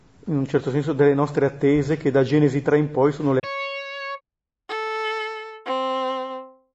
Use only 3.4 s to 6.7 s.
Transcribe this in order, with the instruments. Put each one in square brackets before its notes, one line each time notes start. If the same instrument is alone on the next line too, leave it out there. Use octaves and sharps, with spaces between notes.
[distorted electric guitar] C#5
[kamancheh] A4
C4